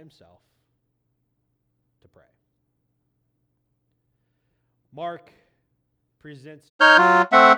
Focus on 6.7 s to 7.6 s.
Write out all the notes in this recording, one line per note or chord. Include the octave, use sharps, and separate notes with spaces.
D#4 C#5 F6 G6
F#3 F4
A3 C4 E5 F#5